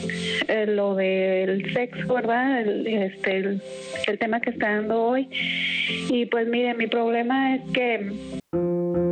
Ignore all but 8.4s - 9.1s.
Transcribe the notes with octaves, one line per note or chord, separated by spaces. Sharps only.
F3
F3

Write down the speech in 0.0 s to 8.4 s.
eh, lo del sexo, ¿verdad? El, este, el, tema que está dando hoy. Y pues mire, mi problema es que